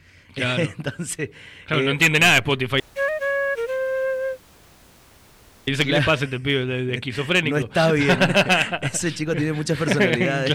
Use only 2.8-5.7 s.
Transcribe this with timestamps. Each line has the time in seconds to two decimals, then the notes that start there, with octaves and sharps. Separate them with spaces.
2.96 C#5
3.08 D#5
3.20 C#5
3.57 A#4
3.68 C5